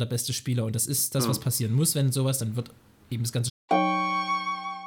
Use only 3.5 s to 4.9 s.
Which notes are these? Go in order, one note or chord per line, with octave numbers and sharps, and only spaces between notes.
F#3 D#4 C#5 G5 C#6